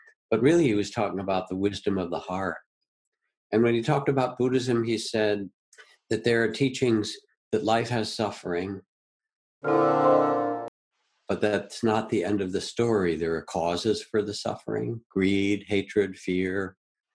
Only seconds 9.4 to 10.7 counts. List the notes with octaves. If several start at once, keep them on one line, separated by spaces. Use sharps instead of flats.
A#2 D3 C4 E4 F6
C5 D#5 C6